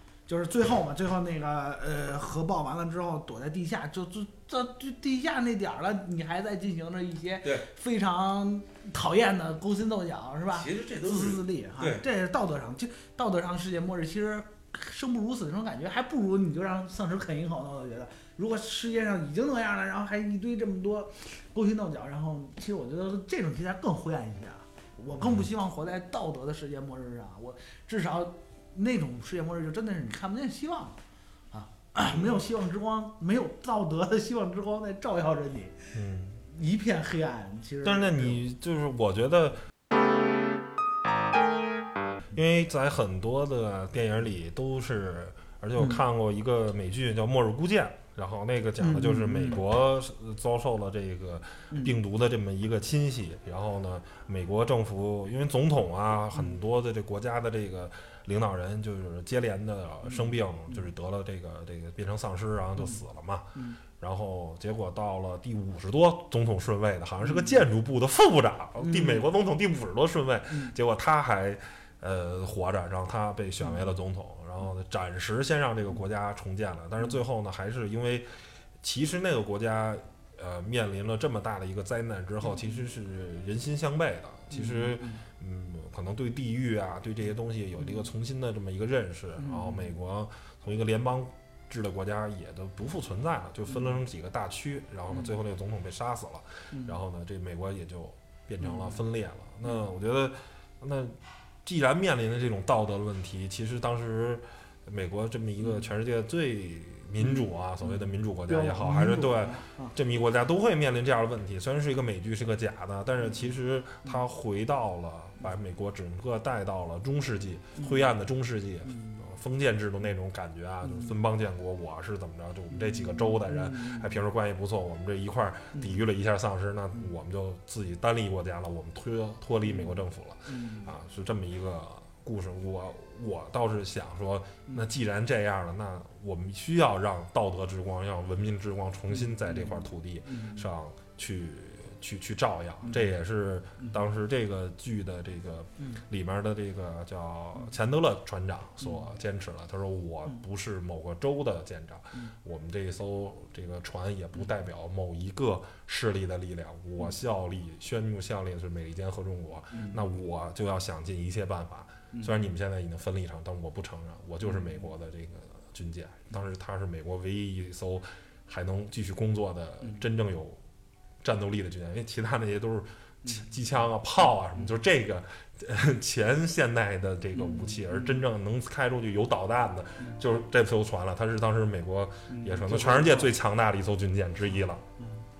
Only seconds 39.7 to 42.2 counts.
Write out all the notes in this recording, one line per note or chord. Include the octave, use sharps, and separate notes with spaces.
C#3 A3 B3 G4 A4 B5
D#6
G#1 A#5
A3 A#4 G5 G#5 D#7
G2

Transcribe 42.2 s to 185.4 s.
因为在很多的电影里都是，而且我看过一个美剧叫《末日孤舰》，然后那个讲的就是美国遭受了这个病毒的这么一个侵袭，然后呢，美国政府因为总统啊，很多的这国家的这个领导人就是接连的生病，就是得了这个这个变成丧尸，然后就死了嘛。然后结果到了第五十多总统顺位的，好像是个建筑部的副部长，第美国总统第五十多顺位，结果他还呃活着，然后他被选为了总统，然后暂时先让这个国家重建了，但是最后呢，还是因为其实那个国家呃面临了这么大的一个灾难之后，其实是人心向背的，其实嗯可能对地域啊对这些东西有一个重新的这么一个认识，然后美国从一个联邦。制的国家也都不复存在了，就分了成几个大区，然后呢，最后那个总统被杀死了，然后呢，这美国也就变成了分裂了。那我觉得，那既然面临的这种道德的问题，其实当时美国这么一个全世界最民主啊，所谓的民主国家也好，还是对这么一个国家都会面临这样的问题。虽然是一个美剧，是个假的，但是其实它回到了把美国整个带到了中世纪灰暗的中世纪。封建制度那种感觉啊，就是分邦建国，我是怎么着？就我们这几个州的人，还平时关系不错，我们这一块儿抵御了一下丧尸，那我们就自己单立国家了，我们脱脱离美国政府了，啊，是这么一个故事。我我倒是想说，那既然这样了，那我们需要让道德之光，让文明之光重新在这块土地上去。去去照耀，这也是当时这个剧的这个里面的这个叫钱德勒船长所坚持了。他说：“我不是某个州的舰长，我们这一艘这个船也不代表某一个势力的力量。我效力宣布效力的是美利坚合众国，那我就要想尽一切办法。虽然你们现在已经分立场，但我不承认，我就是美国的这个军舰。当时他是美国唯一一艘还能继续工作的真正有。”战斗力的军舰，因为其他那些都是机枪啊、炮啊什么，就是这个前现代的这个武器，而真正能开出去有导弹的，就是这艘船了。它是当时美国也是全世界最强大的一艘军舰之一了。